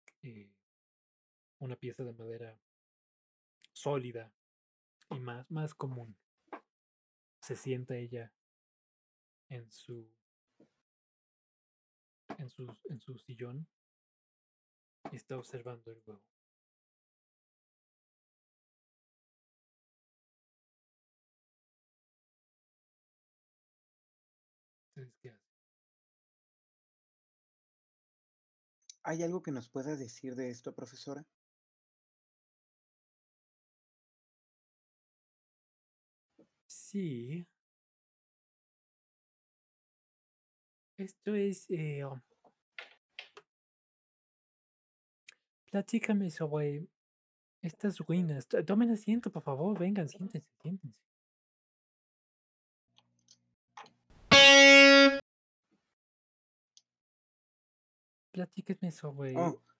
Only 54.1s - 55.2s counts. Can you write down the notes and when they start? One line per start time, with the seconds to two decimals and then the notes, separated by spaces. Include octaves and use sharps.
54.33 C#4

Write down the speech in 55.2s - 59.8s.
Platíquenme sobre Oh,